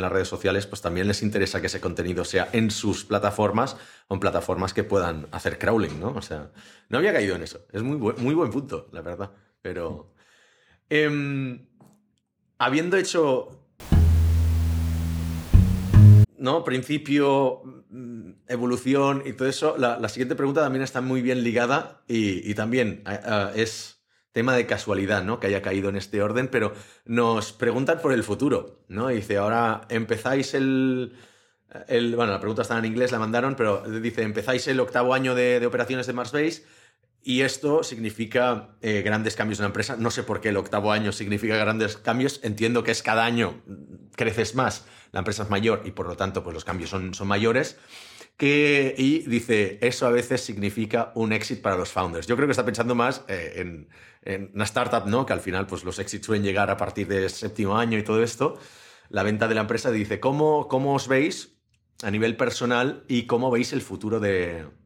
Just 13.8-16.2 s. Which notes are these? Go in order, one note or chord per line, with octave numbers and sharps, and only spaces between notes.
E2
F#2
G#2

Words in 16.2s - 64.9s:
¿no? Principio, mm, evolución y todo eso. La, siguiente pregunta también está muy bien ligada y, también eh, eh, es tema de casualidad, ¿no? Que haya caído en este orden, pero nos preguntan por el futuro, ¿no? dice, ahora empezáis el, el, Bueno, la pregunta está en inglés, la mandaron, pero dice, empezáis el octavo año de, de operaciones de Marsbase y esto significa eh, grandes cambios en la empresa. No sé por qué el octavo año significa grandes cambios. Entiendo que es cada año creces más, la empresa es mayor y por lo tanto pues los cambios son, son mayores. Que, y dice, eso a veces significa un éxito para los founders. Yo creo que está pensando más eh, en, en, una startup, ¿no? Que al final pues los éxitos suelen llegar a partir del séptimo año y todo esto. La venta de la empresa dice, ¿cómo, cómo os veis a nivel personal y cómo veis el futuro de,